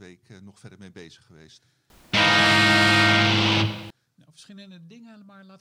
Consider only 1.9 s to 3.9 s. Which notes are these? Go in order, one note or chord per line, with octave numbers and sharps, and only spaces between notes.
G#2 E3 D#4 F5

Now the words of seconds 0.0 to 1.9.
week eh, nog verder mee bezig geweest?